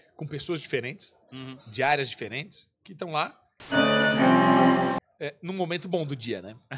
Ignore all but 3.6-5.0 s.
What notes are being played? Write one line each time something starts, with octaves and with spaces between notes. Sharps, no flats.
D2 C#3 D#4 D5 F#6
C3 F3 G3 C4 C#4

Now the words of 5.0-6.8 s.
é, num momento bom do dia, né?